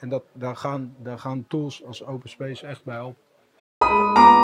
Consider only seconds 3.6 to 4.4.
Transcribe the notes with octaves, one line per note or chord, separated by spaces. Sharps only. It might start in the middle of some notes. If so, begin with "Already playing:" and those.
G#3 B5 D#6
G#3
B3 A#5 D6